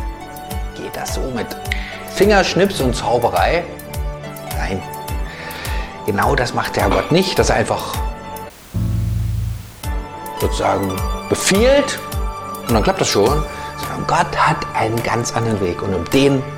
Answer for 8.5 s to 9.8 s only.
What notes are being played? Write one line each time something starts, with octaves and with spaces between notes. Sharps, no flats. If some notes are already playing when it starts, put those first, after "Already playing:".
A1 F2 A2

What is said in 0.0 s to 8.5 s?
Geht das so mit Fingerschnips und Zauberei? Nein. Genau das macht der Gott nicht, dass er einfach